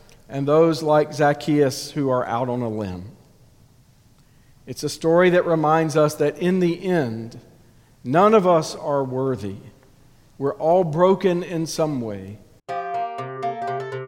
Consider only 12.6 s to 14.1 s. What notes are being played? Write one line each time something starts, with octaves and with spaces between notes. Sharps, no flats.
F3 G4
A#3
C3
A#3 A4
G4
C3
A4
C3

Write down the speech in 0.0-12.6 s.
and those like Zacchaeus who are out on a limb. It's a story that reminds us that in the end, none of us are worthy. We're all broken in some way.